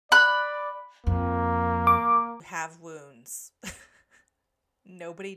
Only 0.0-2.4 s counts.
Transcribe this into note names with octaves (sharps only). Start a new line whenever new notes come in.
D5 B5 F#6
F2 A#3
D6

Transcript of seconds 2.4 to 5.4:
have wounds. Nobody